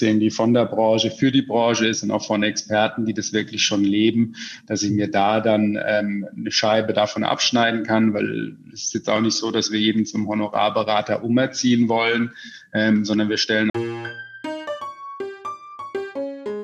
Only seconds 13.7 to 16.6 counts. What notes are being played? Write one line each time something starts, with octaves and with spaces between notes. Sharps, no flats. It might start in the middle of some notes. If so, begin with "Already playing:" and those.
A#2
G6
D#4
D5
C#6
G4
D6
C#6
G4
C#4
G#3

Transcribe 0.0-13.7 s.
irgendwie von der Branche für die Branche ist und auch von Experten, die das wirklich schon leben, dass ich mir da dann ähm, eine Scheibe davon abschneiden kann, weil es ist jetzt auch nicht so, dass wir jeden zum Honorarberater umerziehen wollen, ähm, sondern wir stellen